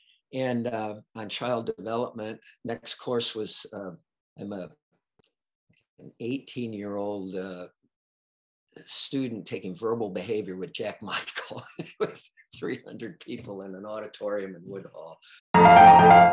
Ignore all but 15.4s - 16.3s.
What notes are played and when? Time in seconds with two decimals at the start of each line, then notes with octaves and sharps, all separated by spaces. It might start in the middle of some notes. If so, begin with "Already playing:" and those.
15.54 F2 A#5
15.65 F5
15.77 F2 G5
15.88 A#5
15.99 F2 G5
16.10 F5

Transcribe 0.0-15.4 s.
and uh, on child development. Next course was uh, I'm a an 18 year old uh, student taking verbal behavior with Jack Michael with 300 people in an auditorium in Wood Hall.